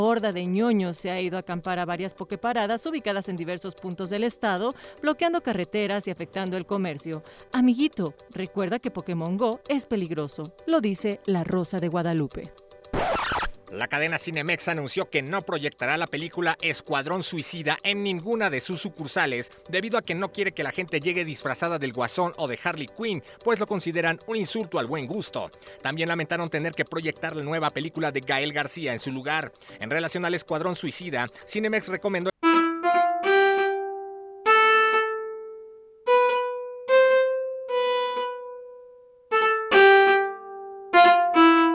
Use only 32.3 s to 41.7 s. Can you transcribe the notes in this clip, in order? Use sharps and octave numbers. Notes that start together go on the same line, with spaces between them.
E4
F4
G4
A4
B4
C5
B4
A4
G4
F4
E4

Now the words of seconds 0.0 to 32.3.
horda de ñoños se ha ido a acampar a varias pokeparadas ubicadas en diversos puntos del estado, bloqueando carreteras y afectando el comercio. Amiguito, recuerda que Pokémon Go es peligroso, lo dice la Rosa de Guadalupe. La cadena Cinemex anunció que no proyectará la película Escuadrón Suicida en ninguna de sus sucursales debido a que no quiere que la gente llegue disfrazada del Guasón o de Harley Quinn, pues lo consideran un insulto al buen gusto. También lamentaron tener que proyectar la nueva película de Gael García en su lugar. En relación al Escuadrón Suicida, Cinemex recomendó